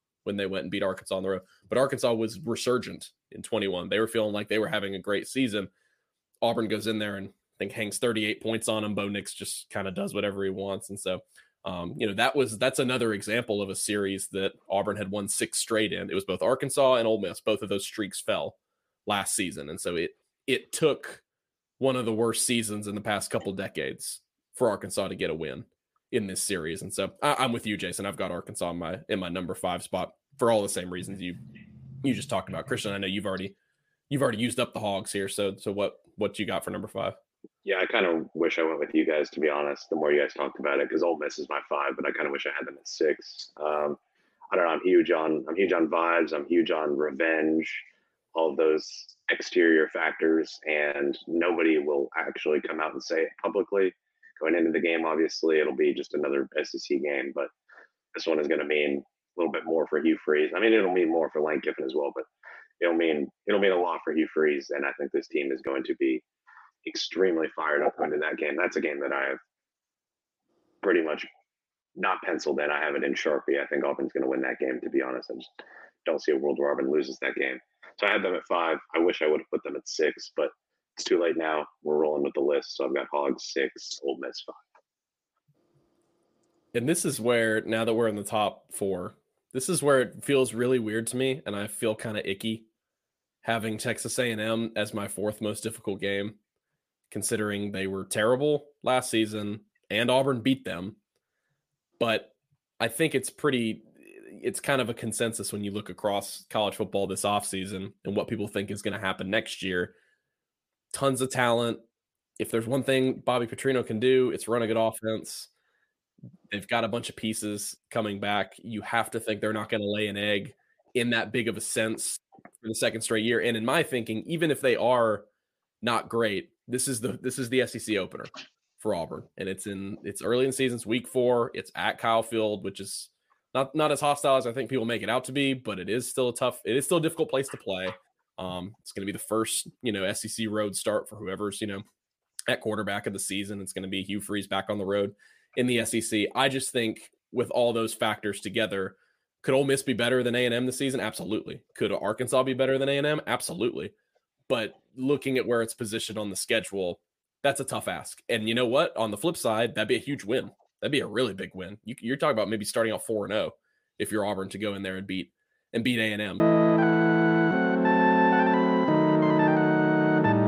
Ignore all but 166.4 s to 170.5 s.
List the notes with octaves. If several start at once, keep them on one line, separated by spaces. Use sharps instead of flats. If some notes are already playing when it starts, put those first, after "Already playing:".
Already playing: E3 A3 E4 D#5
G5
F#5
F#3 A3 C4
A5
F#5
G5
A5
B5
D#3 F#3 A3 D#4
C6
B5
A5
G5
F#5
A2 G3 D#4 A5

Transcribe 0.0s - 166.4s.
when they went and beat Arkansas on the road. But Arkansas was resurgent in 21. They were feeling like they were having a great season. Auburn goes in there and I think hangs 38 points on them. Bo Nix just kind of does whatever he wants. And so, um, you know, that was that's another example of a series that Auburn had won six straight in. It was both Arkansas and Ole Miss. Both of those streaks fell last season. And so it it took one of the worst seasons in the past couple decades for Arkansas to get a win in this series. And so I, am with you, Jason. I've got Arkansas in my in my number five spot for all the same reasons you you just talked about. Christian, I know you've already you've already used up the hogs here. So so what what you got for number five? Yeah, I kind of wish I went with you guys to be honest. The more you guys talked about it, because Ole Miss is my five, but I kind of wish I had them at six. Um, I don't know. I'm huge on I'm huge on vibes. I'm huge on revenge. All of those exterior factors, and nobody will actually come out and say it publicly. Going into the game, obviously, it'll be just another SEC game, but this one is going to mean a little bit more for Hugh Freeze. I mean, it'll mean more for Lane Kiffin as well, but it'll mean it'll mean a lot for Hugh Freeze, and I think this team is going to be extremely fired up going to that game. That's a game that I have pretty much not penciled in. I have it in Sharpie. I think Auburn's going to win that game. To be honest, I just don't see a world where Auburn loses that game. So I had them at five. I wish I would have put them at six, but it's too late now. We're rolling with the list. So I've got Hogs six, Ole Miss five. And this is where now that we're in the top four, this is where it feels really weird to me, and I feel kind of icky having Texas A&M as my fourth most difficult game, considering they were terrible last season and Auburn beat them. But I think it's pretty it's kind of a consensus when you look across college football this offseason and what people think is going to happen next year. Tons of talent. If there's one thing Bobby Petrino can do, it's run a good offense. They've got a bunch of pieces coming back. You have to think they're not going to lay an egg in that big of a sense for the second straight year. And in my thinking, even if they are not great, this is the this is the SEC opener for Auburn, and it's in it's early in the season. It's week four. It's at Kyle Field, which is not not as hostile as I think people make it out to be, but it is still a tough. It is still a difficult place to play. Um, it's going to be the first you know SEC road start for whoever's you know at quarterback of the season. It's going to be Hugh Freeze back on the road in the SEC. I just think with all those factors together, could Ole Miss be better than A&M this season? Absolutely. Could Arkansas be better than A&M? Absolutely. But looking at where it's positioned on the schedule, that's a tough ask. And you know what? On the flip side, that'd be a huge win. That'd be a really big win. You, are talking about maybe starting out four and zero oh if you're Auburn to go in there and beat and beat A and M.